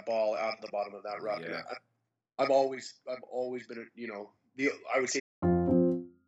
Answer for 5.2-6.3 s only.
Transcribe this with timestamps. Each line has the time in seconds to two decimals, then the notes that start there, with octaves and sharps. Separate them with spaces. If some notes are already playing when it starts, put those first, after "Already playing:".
5.42 F2 F4
5.67 F3 C4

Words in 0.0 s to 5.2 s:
ball out of the bottom of that ruck. Yeah. I, have always, I've always been, you know, the I would say